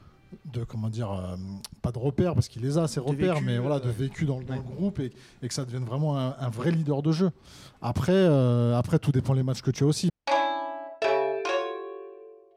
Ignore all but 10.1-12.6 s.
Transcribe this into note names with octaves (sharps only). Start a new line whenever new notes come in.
C#4 D4 E4
C#3 G4 A4 E5
F4 F#4 C#5